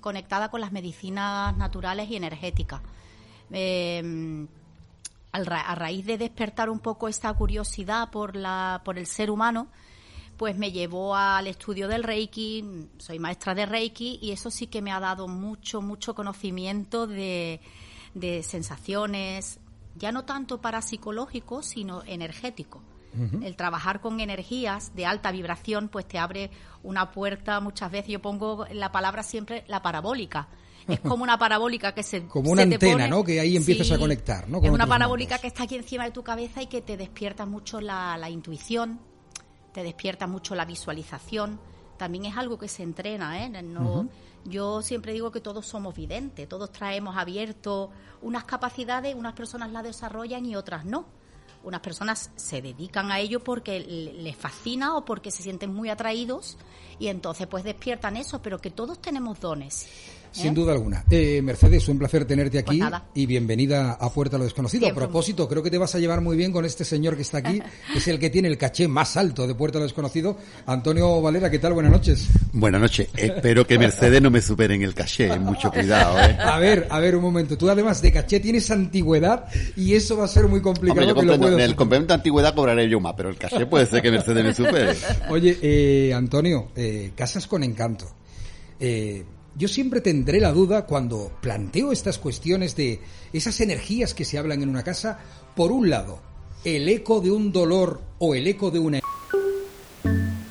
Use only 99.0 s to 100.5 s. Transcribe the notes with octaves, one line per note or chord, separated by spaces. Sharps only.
C#6
G4 F#6
F#2 A3 A6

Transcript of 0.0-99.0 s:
conectada con las medicinas naturales y energéticas. Eh, a raíz de despertar un poco esta curiosidad por, la, por el ser humano, pues me llevó al estudio del Reiki, soy maestra de Reiki y eso sí que me ha dado mucho, mucho conocimiento de, de sensaciones, ya no tanto parapsicológico, sino energético. El trabajar con energías de alta vibración, pues te abre una puerta, muchas veces yo pongo la palabra siempre la parabólica. Es como una parabólica que se... Como una antena, ¿no? Que ahí empiezas a conectar, ¿no? es una parabólica que está aquí encima de tu cabeza y que te despierta mucho la, la intuición, te despierta mucho la visualización, también es algo que se entrena, ¿eh? No, Yo siempre digo que todos somos videntes, todos traemos abierto unas capacidades, unas personas las desarrollan y otras no. Unas personas se dedican a ello porque les fascina o porque se sienten muy atraídos y entonces pues despiertan eso, pero que todos tenemos dones. Sin ¿Eh? duda alguna. Eh, Mercedes, un placer tenerte aquí pues y bienvenida a Puerta a lo Desconocido. a propósito, creo que te vas a llevar muy bien con este señor que está aquí, que es el que tiene el caché más alto de Puerta a lo Desconocido. Antonio Valera, ¿qué tal? Buenas noches. Buenas noches. Espero que Mercedes no me supere en el caché, mucho cuidado. ¿eh? A ver, a ver un momento. Tú además de caché tienes antigüedad y eso va a ser muy complicado. en el complemento de antigüedad cobraré yo más, pero el caché puede ser que Mercedes me supere. Oye, eh, Antonio, eh, casas con encanto. Eh, yo siempre tendré la duda cuando planteo estas cuestiones de esas energías que se hablan en una casa, por un lado, el eco de un dolor o el eco de una